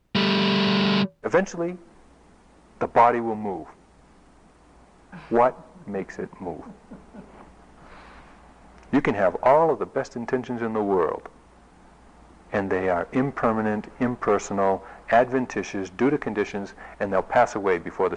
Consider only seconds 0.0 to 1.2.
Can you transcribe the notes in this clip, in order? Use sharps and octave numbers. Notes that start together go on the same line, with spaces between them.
G3 A3